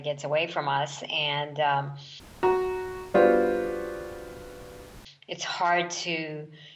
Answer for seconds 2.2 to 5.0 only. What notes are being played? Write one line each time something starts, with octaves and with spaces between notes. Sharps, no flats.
F#4 A#5
G3 B3 D4 F4 F#4 C5